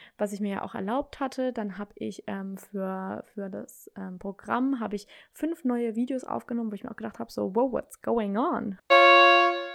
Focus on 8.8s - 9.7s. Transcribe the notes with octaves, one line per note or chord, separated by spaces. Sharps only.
F4 C#5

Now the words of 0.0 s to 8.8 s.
was ich mir ja auch erlaubt hatte. Dann habe ich ähm, für, für das ähm, Programm habe ich fünf neue Videos aufgenommen, wo ich mir auch gedacht habe, so, wow, what's going on?